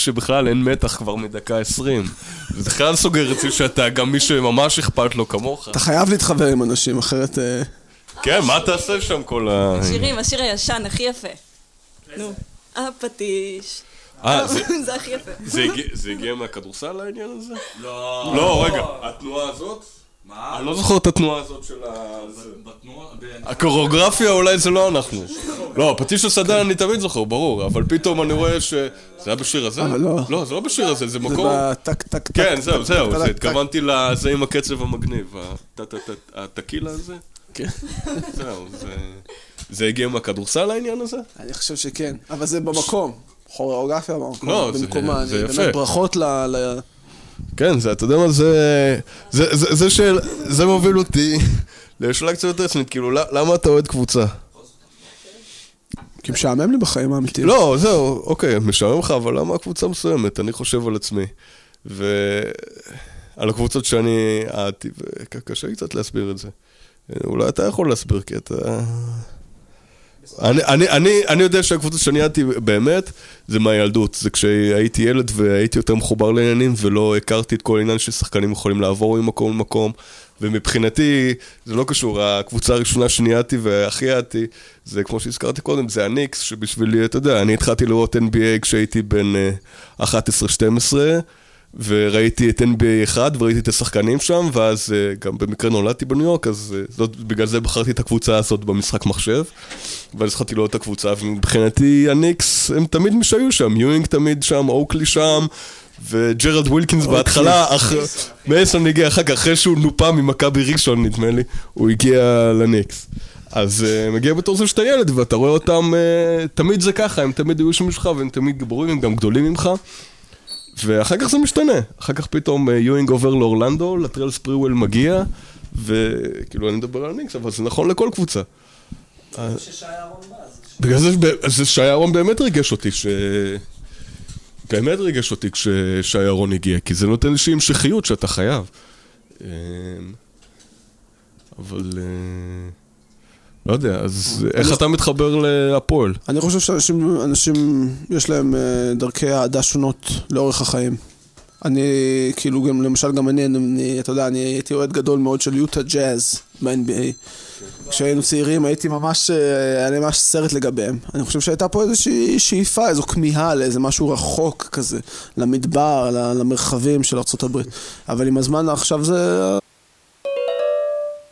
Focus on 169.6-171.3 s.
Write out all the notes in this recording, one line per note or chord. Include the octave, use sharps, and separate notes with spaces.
C#5
B4
E5
D5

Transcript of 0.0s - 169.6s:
שבכלל אין מתח כבר מדקה 20, זה בכלל סוגר אצלי שאתה גם מי שממש אכפת לו כמוך. אתה חייב להתחבר עם אנשים, אחרת... אה, כן, מה תעשה שם כל ה... שירים, השיר הישן הכי יפה. נו. הפטיש. אה, זה- זה הכי יפה. זה הגיע- זה מהכדורסל העניין הזה? לא. לא, רגע, התנועה הזאת? מה? אני לא זוכר את התנועה הזאת של ה... בתנועה... הקוריאוגרפיה אולי זה לא אנחנו. לא, פטיש הסדן אני תמיד זוכר, ברור, אבל פתאום אני רואה ש... זה היה בשיר הזה? אבל לא. לא, זה לא בשיר הזה, זה זה מקום... בטק טק טק. כן, זהו, זהו, זה התכוונתי לזה עם הקצב המגניב, הטקילה הזה. כן. זהו, זה... זה הגיע מהכדורסל העניין הזה? אני חושב שכן, אבל זה במקום. כוריאוגרפיה במקום, לא, זה- במקומה. זה אני יפה. באמת ברכות ל... ל- כן, זה, אתה יודע מה, זה... זה, זה, זה, של, זה מוביל אותי לשאלה קצת יותר רצינית, כאילו, למה- למה אתה אוהד קבוצה? כי משעמם לי בחיים האמיתיים. לא, זהו, אוקיי, משעמם לך, אבל למה קבוצה מסוימת? אני חושב על עצמי. ועל הקבוצות שאני אהדתי, וקשה לי קצת להסביר את זה. אולי אתה יכול להסביר, כי אתה... אני, אני, אני, אני יודע שהקבוצות שאני אהדתי באמת, זה מהילדות. זה כשהייתי ילד והייתי יותר מחובר לעניינים ולא הכרתי את כל העניין ששחקנים יכולים לעבור ממקום למקום. ומבחינתי, זה לא קשור, הקבוצה הראשונה שניהלתי והכי אהדתי, זה כמו שהזכרתי קודם, זה הניקס, שבשבילי, אתה יודע, אני התחלתי לראות NBA כשהייתי בן אה, 11-12. וראיתי את NBA 1 וראיתי את השחקנים שם, ואז uh, גם במקרה נולדתי בניו יורק, אז uh, זאת, בגלל זה בחרתי את הקבוצה הזאת במשחק מחשב, ואז התחלתי לראות את הקבוצה, ומבחינתי הניקס, הם תמיד מי שהיו שם, יואינג תמיד שם, אוקלי שם, וג'רלד ווילקינס בהתחלה, אח... מייסון הגיע אחר כך, אחרי שהוא נופה ממכבי ראשון נדמה לי, הוא הגיע לניקס. אז uh, מגיע בתור זה שאתה ילד, ואתה רואה אותם, uh, תמיד זה ככה, הם תמיד היו שם שלך, והם תמיד גיבורים, הם גם גדולים ממך. ואחר כך זה משתנה, אחר כך פתאום אה, יואינג עובר לאורלנדו, לטרל ספריוול מגיע, וכאילו אני מדבר על ניקס, אבל זה נכון לכל קבוצה. אה, בגלל זה, זה שי אהרון באמת ריגש אותי, ש... באמת ריגש אותי כששי אהרון הגיע, כי זה נותן איזושהי המשכיות שאתה חייב. אה, אבל... לא יודע, אז איך אתה מתחבר להפועל? אני חושב שאנשים, אנשים, יש להם אה, דרכי אהדה שונות לאורך החיים. אני, כאילו, גם, למשל, גם אני, אני, אתה יודע, אני הייתי אוהד גדול מאוד של יוטה ג'אז ב-NBA. כשהיינו צעירים הייתי ממש, אה, היה לי ממש סרט לגביהם. אני חושב שהייתה פה איזושהי שאיפה, איזו כמיהה לאיזה משהו רחוק כזה, למדבר, למרחבים של ארה"ב. אבל עם הזמן עכשיו זה,